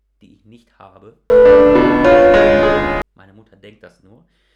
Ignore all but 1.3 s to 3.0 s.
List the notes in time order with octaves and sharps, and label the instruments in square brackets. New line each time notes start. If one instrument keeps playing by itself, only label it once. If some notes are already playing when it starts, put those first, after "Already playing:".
Already playing: [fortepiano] A3 [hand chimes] B4
[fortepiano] D4
B2
[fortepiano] F4 [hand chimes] C#5
[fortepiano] G#3
G#4